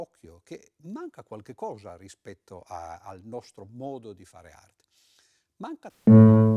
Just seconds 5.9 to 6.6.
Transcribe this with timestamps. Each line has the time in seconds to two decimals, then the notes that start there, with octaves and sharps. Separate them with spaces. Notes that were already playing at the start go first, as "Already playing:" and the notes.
6.07 A2 A3